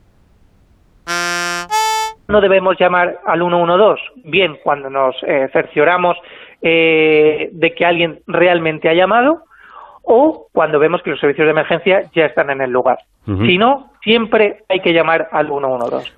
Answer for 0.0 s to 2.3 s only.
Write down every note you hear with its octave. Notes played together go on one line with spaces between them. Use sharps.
F3
A4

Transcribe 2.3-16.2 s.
no debemos llamar al 112? Bien, cuando nos eh, cercioramos eh, de que alguien realmente ha llamado o cuando vemos que los servicios de emergencia ya están en el lugar. Si no, siempre hay que llamar al 112.